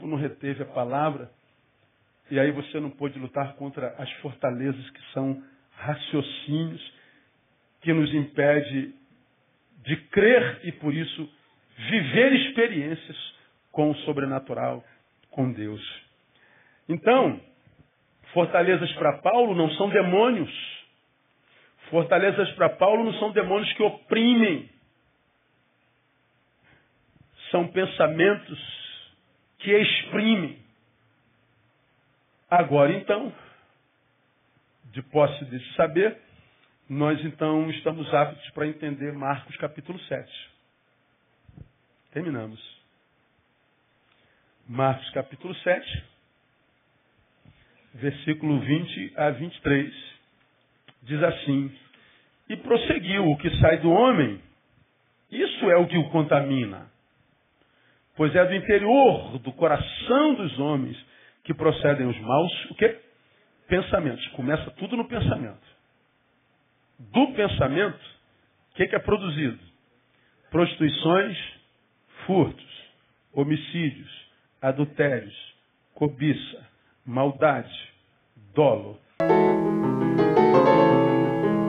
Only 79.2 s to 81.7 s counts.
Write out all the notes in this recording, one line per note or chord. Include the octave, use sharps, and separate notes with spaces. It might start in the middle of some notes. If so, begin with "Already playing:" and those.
Already playing: E3 C#5 E5
G#3 F#4 A4
E3
G#3
C3
E3
D#3 G#4
A3 F#4 A4
C#3 G#4 C5
A4 C#5
E3
A4 C#5
C3
E3
E3
G#3